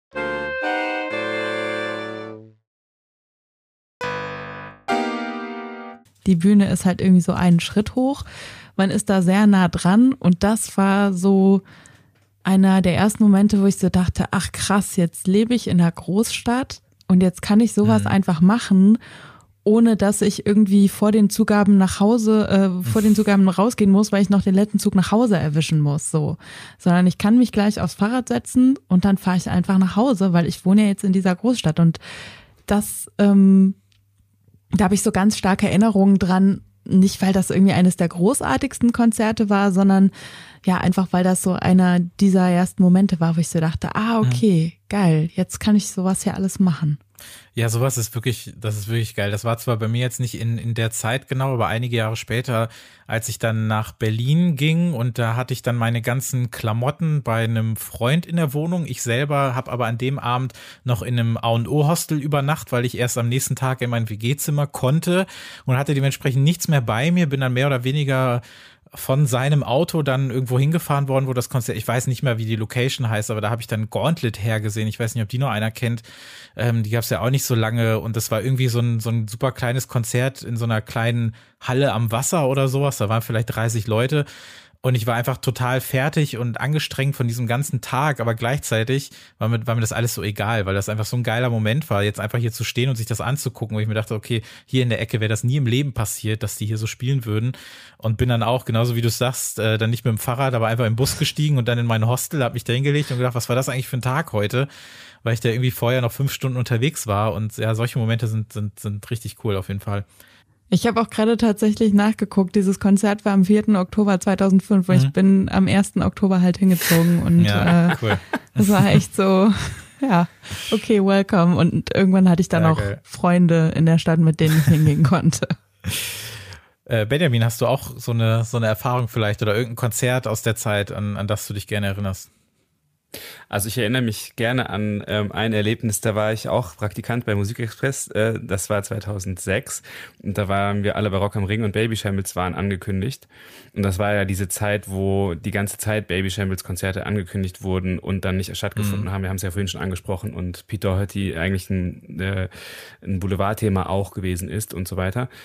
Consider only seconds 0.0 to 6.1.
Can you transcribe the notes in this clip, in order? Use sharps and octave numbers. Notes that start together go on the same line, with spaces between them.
D2 F3 A#3 C5
B3 D#4 G4 F#5
A2 F#3 A4 D5
G1 B4
A#3 B3 D#4 G4 F5 G5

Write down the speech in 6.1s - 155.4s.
die Bühne ist halt irgendwie so einen Schritt hoch. Man ist da sehr nah dran und das war so einer der ersten Momente, wo ich so dachte, ach krass, jetzt lebe ich in einer Großstadt und jetzt kann ich sowas mhm. einfach machen, ohne dass ich irgendwie vor den Zugaben nach Hause, äh, vor den Zugaben rausgehen muss, weil ich noch den letzten Zug nach Hause erwischen muss, so. Sondern ich kann mich gleich aufs Fahrrad setzen und dann fahre ich einfach nach Hause, weil ich wohne ja jetzt in dieser Großstadt und das, ähm, da habe ich so ganz starke Erinnerungen dran, nicht weil das irgendwie eines der großartigsten Konzerte war, sondern ja, einfach weil das so einer dieser ersten Momente war, wo ich so dachte, ah, okay, mhm. geil, jetzt kann ich sowas hier alles machen. Ja, sowas ist wirklich, das ist wirklich geil. Das war zwar bei mir jetzt nicht in, in der Zeit genau, aber einige Jahre später, als ich dann nach Berlin ging und da hatte ich dann meine ganzen Klamotten bei einem Freund in der Wohnung. Ich selber habe aber an dem Abend noch in einem A&O-Hostel übernacht, weil ich erst am nächsten Tag in mein WG-Zimmer konnte und hatte dementsprechend nichts mehr bei mir, bin dann mehr oder weniger von seinem Auto dann irgendwo hingefahren worden, wo das Konzert, ich weiß nicht mehr, wie die Location heißt, aber da habe ich dann Gauntlet hergesehen. Ich weiß nicht, ob die noch einer kennt. Ähm, die gab es ja auch nicht so lange und das war irgendwie so ein, so ein super kleines Konzert in so einer kleinen Halle am Wasser oder sowas. Da waren vielleicht 30 Leute. Und ich war einfach total fertig und angestrengt von diesem ganzen Tag, aber gleichzeitig war mir, war mir das alles so egal, weil das einfach so ein geiler Moment war, jetzt einfach hier zu stehen und sich das anzugucken, wo ich mir dachte, okay, hier in der Ecke wäre das nie im Leben passiert, dass die hier so spielen würden. Und bin dann auch, genauso wie du sagst, äh, dann nicht mit dem Fahrrad, aber einfach im Bus gestiegen und dann in mein Hostel, hab mich da hingelegt und gedacht, was war das eigentlich für ein Tag heute? Weil ich da irgendwie vorher noch fünf Stunden unterwegs war und ja, solche Momente sind, sind, sind richtig cool auf jeden Fall. Ich habe auch gerade tatsächlich nachgeguckt. Dieses Konzert war am 4. Oktober 2005 und mhm. ich bin am 1. Oktober halt hingezogen und ja, äh, cool. das war echt so, ja, okay, welcome. Und irgendwann hatte ich dann ja, auch geil. Freunde in der Stadt, mit denen ich hingehen konnte. Äh, Benjamin, hast du auch so eine, so eine Erfahrung vielleicht oder irgendein Konzert aus der Zeit, an, an das du dich gerne erinnerst? Also ich erinnere mich gerne an ähm, ein Erlebnis, da war ich auch Praktikant bei Musikexpress, äh, das war 2006 und da waren wir alle bei Rock am Ring und Baby Shambles waren angekündigt. Und das war ja diese Zeit, wo die ganze Zeit Baby Shambles Konzerte angekündigt wurden und dann nicht stattgefunden mhm. haben, wir haben es ja vorhin schon angesprochen und Peter Doherty eigentlich ein, äh, ein Boulevardthema auch gewesen ist und so weiter.